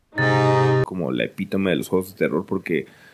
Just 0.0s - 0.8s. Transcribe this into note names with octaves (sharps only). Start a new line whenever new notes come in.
G#2 C3 D#4 A6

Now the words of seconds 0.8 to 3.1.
como la epítome de los juegos de terror porque